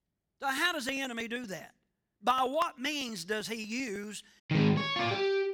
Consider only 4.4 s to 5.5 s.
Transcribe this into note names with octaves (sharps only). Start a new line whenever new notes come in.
D#3 G#3
C#5
F4 D5
G4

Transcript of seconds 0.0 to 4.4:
So, how does the enemy do that? By what means does he use